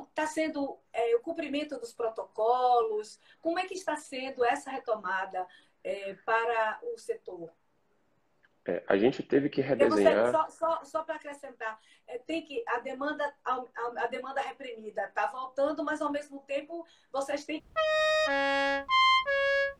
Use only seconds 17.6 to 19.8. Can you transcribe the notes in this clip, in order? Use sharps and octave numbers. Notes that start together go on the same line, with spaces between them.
D#5
C#4
C6
C#5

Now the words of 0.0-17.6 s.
tá sendo é, o cumprimento dos protocolos? Como é que está sendo essa retomada é, para o setor? É, a gente teve que redesenhar. Só, só, só para acrescentar, é, tem que a demanda a, a demanda reprimida está voltando, mas ao mesmo tempo vocês têm